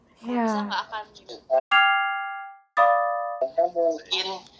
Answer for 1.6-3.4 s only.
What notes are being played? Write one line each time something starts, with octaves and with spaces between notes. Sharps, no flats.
G5 D6 F6 G#6 C7 F7
D5 F5 B5 D6 D#6 A6